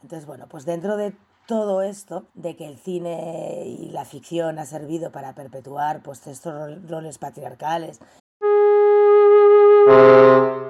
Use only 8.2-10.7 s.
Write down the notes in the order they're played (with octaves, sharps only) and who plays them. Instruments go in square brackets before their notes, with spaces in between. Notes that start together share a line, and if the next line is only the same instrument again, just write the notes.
[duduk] G#4
[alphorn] C3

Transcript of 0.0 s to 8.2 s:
Entonces, bueno, pues dentro de todo esto de que el cine y la ficción ha servido para perpetuar pues, estos roles patriarcales